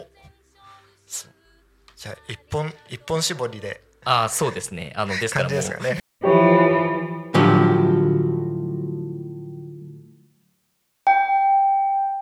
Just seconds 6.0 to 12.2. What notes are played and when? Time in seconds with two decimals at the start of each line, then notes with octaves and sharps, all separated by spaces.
6.24 E3 F3 G4 C#5
7.34 A2 D3 F3 F#3 G4
11.07 G5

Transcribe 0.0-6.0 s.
ーじゃあ一本一本絞りで。ああそうですね。あのですから感もうね。